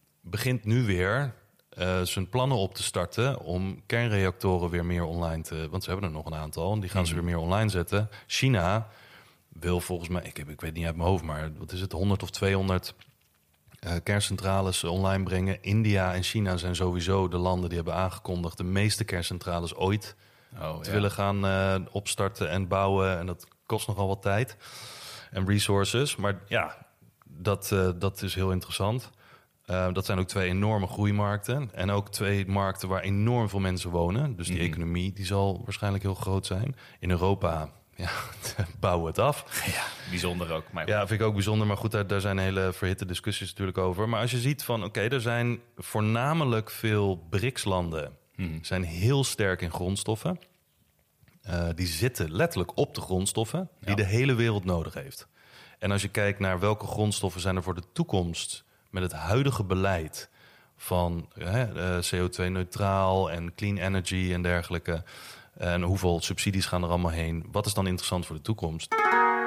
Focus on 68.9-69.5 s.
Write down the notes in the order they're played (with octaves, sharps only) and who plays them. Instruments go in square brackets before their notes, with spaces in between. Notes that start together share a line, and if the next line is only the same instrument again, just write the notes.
[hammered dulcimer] A4
G#4
F#4
A#3